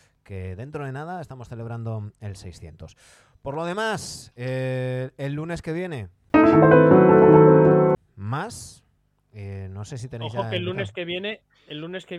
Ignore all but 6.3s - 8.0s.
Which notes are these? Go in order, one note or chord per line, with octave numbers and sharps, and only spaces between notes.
A3 D#4
E4
D#3 A4
C5
C4 B4
F#3
A3 A4
A4
D#3
A4
C4
F#3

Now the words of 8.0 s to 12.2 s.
más. Eh, no sé si tenéis Ojo ya que el lunes que viene, el lunes que